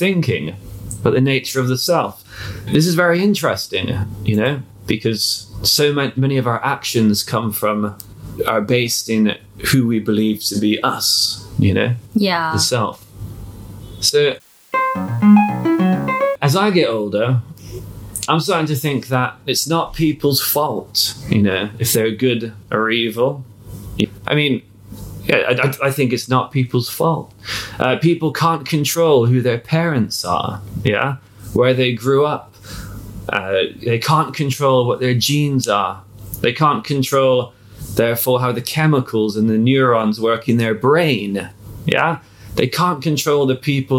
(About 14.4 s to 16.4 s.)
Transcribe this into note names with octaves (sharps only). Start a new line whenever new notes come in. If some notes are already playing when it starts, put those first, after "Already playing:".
C5
F#2
A#2
G#3
G#5
B1
E4
F#3
C#2
C5
C#5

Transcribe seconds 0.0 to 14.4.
thinking, but the nature of the self. This is very interesting, you know, because so many of our actions come from, are based in who we believe to be us, you know Yeah. the self. So